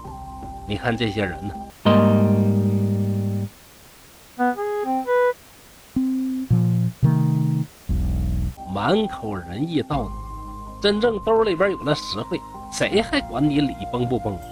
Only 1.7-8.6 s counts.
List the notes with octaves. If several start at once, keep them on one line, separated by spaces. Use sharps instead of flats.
G#2 G3 A#3 D#5 C6
B3
G#4
C4
B4
C4
A#2 F3
C3 D#3 A3
E1 B1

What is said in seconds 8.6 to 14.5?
满口仁义道德，真正兜里边有了实惠，谁还管你礼崩不崩、